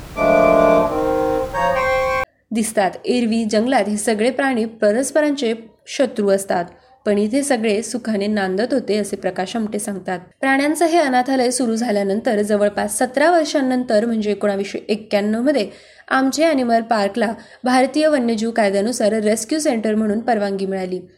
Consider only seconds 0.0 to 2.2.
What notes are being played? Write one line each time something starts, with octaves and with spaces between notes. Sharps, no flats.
F#2 F3 G#3 A3 D4 D6
D#3 C4
F3 C#5 A#5 G6
C5 G5 C6 C#6